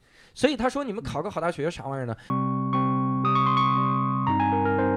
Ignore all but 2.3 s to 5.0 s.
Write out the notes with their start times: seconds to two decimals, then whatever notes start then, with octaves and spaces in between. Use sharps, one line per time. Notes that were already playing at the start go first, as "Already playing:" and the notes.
Already playing: C3 G3 C4 C#6
2.73 C3 G3 C4 C#6
3.24 C3 G3 C4 D#6
3.35 C#6
3.46 C6
3.57 C#6
3.76 C3 G3 C4
4.27 G2 G3 C4 D#4 A#5
4.40 G#5
4.53 A#4
4.65 A#4
4.78 G3 C4 D#4 C5